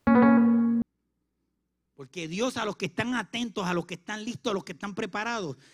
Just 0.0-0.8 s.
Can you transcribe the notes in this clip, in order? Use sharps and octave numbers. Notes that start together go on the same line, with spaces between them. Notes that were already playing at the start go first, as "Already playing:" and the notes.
A#3 C#4
B3
C#4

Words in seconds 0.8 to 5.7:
Porque Dios a los que están atentos, a los que están listos, a los que están preparados,